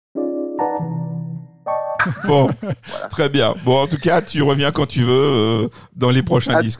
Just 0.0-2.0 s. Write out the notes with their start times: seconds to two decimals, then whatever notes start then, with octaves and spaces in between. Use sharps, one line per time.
0.15 C#4 D#4 F4 G#4 D5
0.59 D#4 B4 D5 F#5 A5 A#5
0.79 C3 E3
1.66 D5 D#5 G5 A5 C#6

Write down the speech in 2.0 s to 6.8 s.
Bon, très bien. Bon en tout cas, tu reviens quand tu veux euh, dans les prochains À- disques.